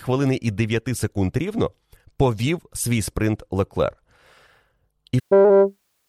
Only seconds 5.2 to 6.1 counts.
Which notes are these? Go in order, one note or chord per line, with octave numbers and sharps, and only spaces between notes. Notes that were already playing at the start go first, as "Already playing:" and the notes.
G3
G#3
G3